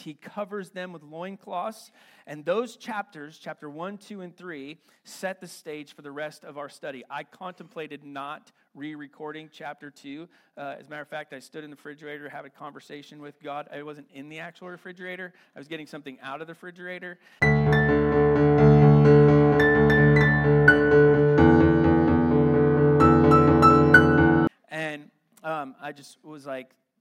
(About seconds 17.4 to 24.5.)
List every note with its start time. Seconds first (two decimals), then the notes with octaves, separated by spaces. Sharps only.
17.42 D2 B6
17.66 D2
17.73 A6
17.89 D3
18.12 D3
18.36 D3
18.58 D2
18.82 D2
19.05 D3
19.28 D3
19.52 D3
19.60 A6
19.75 D2
19.90 A6
19.98 D3
20.16 B6
20.21 D3 A6
20.44 D3
20.68 D3 F#6
20.91 D3
21.14 D3
21.38 E2
21.60 E2
21.84 E2
22.08 E2
22.31 D3
22.54 D3
22.77 D3
23.00 E2 E6
23.24 D3
23.31 E6
23.48 E2
23.62 E6
23.70 D3
23.94 E2 F#6
24.18 E2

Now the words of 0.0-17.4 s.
He covers them with loincloths. And those chapters, chapter 1, 2, and 3, set the stage for the rest of our study. I contemplated not re recording chapter 2. Uh, as a matter of fact, I stood in the refrigerator, had a conversation with God. I wasn't in the actual refrigerator, I was getting something out of the refrigerator.